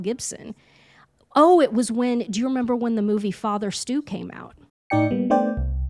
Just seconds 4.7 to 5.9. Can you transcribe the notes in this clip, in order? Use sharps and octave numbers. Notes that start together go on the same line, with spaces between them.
A2 D#4 D5 G5 C#7
G3 A#3 B3
A3 B3 D4 C5 D5 G5
C2